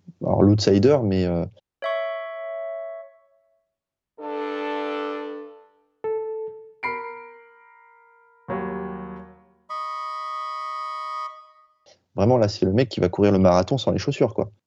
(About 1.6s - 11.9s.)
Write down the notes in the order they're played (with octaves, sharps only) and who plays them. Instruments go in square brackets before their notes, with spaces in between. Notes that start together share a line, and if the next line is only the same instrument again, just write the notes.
[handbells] C#5 E5 C#6
[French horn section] G2 D4 A4
[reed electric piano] A4
[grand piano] A#4 B5 C7 D7
D#2 F#3 G3
[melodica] D#5 B5 C#6